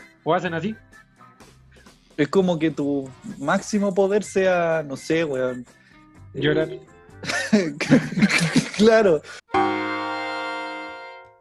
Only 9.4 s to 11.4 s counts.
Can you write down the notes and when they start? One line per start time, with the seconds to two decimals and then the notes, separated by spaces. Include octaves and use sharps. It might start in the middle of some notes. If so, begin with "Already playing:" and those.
9.54 G#2 F#4 A#4 C5 F5 G5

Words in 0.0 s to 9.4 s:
O hacen así. es como que tu máximo poder sea, no sé, weón. eh, Llorar. claro,